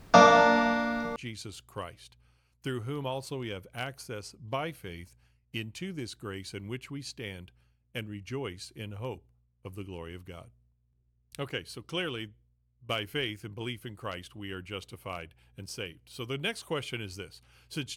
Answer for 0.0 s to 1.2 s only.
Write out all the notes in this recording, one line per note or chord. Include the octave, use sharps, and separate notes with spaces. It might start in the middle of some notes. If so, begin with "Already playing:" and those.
A#3 D4